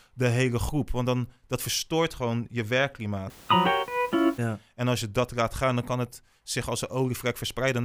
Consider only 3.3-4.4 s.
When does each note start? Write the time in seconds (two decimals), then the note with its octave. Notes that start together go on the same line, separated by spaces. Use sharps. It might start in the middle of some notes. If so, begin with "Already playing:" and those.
3.50 F3 F#3 A#5 B5 D#6
3.65 F#4 G4 A#4 C#5 G5
3.88 B4
4.13 C#4 E4 F4